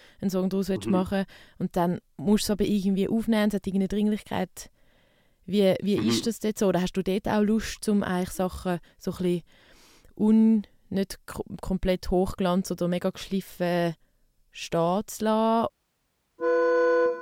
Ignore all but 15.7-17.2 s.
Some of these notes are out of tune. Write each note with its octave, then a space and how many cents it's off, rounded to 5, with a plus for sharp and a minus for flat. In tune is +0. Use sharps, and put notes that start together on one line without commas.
F4 -45 B4 +0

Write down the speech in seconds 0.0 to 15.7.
einen Song daraus mhm. machen. Und dann musst du es aber irgendwie aufnehmen, es hat irgendeine Dringlichkeit wie, wie mhm. ist das dort so? Oder hast du dort auch Lust, um eigentlich Sachen so ein bisschen un, nicht komplett hochglanz oder mega geschliffen stehen zu lassen?